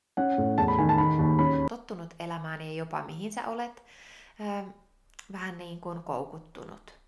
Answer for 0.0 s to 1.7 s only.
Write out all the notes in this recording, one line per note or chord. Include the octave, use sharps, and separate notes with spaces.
C#4 F#5
A2
E2 A5
B5
D#3 G#5
A5
D#3 B5
D#2
C#4 B5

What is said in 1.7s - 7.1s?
tottunut elämään ja jopa mihin sä olet ö, vähän niin kuin koukuttunut.